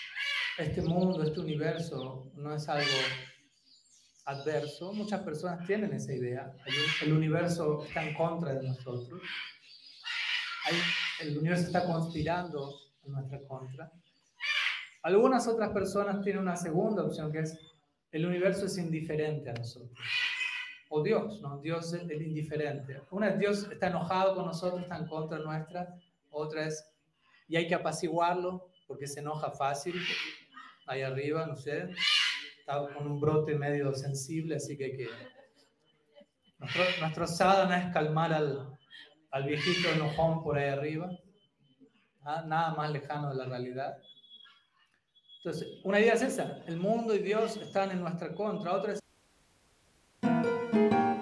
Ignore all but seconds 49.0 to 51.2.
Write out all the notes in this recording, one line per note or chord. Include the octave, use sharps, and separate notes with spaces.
E3 A#3 B3
A#4 B4
A3 D#4 G#4
A#3 G4 C#5 G5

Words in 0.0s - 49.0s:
este mundo, este universo no es algo adverso. Muchas personas tienen esa idea. El, universo está en contra de nosotros. el universo está conspirando en nuestra contra. Algunas otras personas tienen una segunda opción que es el universo es indiferente a nosotros. O Dios, ¿no? Dios es el indiferente. Una es Dios está enojado con nosotros, está en contra nuestra. Otra es, y hay que apaciguarlo porque se enoja fácil ahí arriba, no sé, está con un brote medio sensible, así que, que nuestro, nuestro sadhana es calmar al, al viejito enojón por ahí arriba, ¿ah? nada más lejano de la realidad. Entonces, una idea es esa, el mundo y Dios están en nuestra contra, otra es